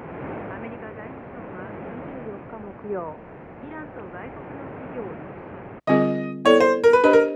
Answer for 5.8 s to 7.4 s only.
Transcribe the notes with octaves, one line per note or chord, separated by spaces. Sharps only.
D3 G3 C4 F4 G#4 D#5
B3 E4 A4 C#5 D5
C5
A#4
B4
D4 G4 B4 C5 D#5
A#4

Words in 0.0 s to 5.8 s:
アメリカ財務省は 24日木曜、イランと外国の企業6社、